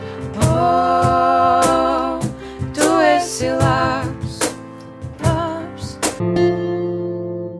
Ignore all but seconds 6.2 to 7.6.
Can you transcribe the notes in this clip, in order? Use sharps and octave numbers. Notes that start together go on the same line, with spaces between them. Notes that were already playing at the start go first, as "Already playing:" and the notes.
Already playing: A2 F3
F4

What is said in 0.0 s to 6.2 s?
o, tu esi labs, labs,